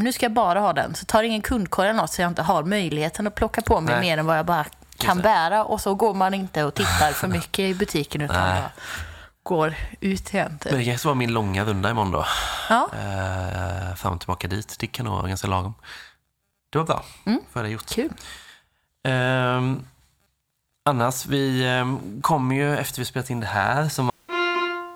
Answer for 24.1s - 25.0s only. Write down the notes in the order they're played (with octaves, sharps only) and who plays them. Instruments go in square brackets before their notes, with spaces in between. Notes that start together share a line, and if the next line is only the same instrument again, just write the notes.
[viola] F4